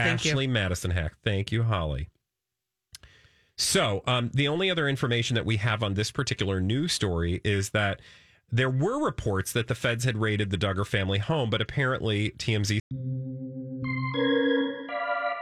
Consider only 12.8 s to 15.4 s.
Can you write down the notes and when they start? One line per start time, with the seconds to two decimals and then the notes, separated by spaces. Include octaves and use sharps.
12.91 C3
13.84 C6
14.14 C#4 A#4 B4 G#6
14.89 D5 F5 B5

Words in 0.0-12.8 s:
Thank Ashley you. Madison hack. Thank you, Holly. So, um, the only other information that we have on this particular news story is that there were reports that the feds had raided the Duggar family home, but apparently TMZ